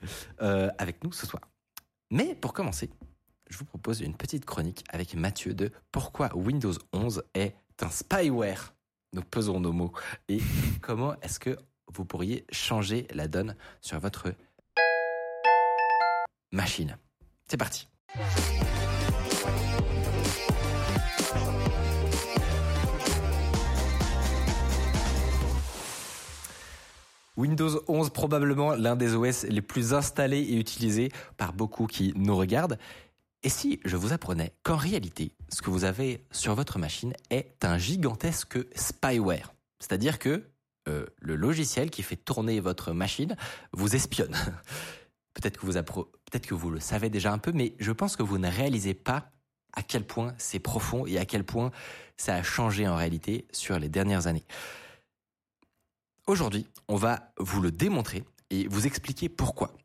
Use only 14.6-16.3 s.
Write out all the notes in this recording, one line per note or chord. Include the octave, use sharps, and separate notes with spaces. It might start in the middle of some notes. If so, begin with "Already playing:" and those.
B4 E5 G#5 G#6
B4 F5 A5 A6
A5 A6
A5 A6
F5 F6